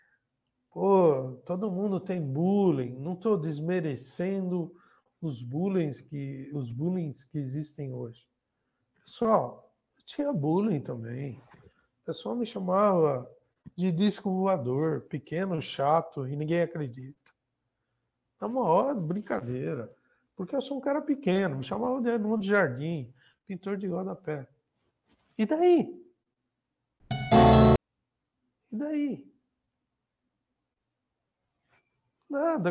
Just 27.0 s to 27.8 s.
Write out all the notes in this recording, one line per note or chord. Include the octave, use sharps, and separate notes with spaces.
F#5
D2 C3 D#3 F#3 F5
E5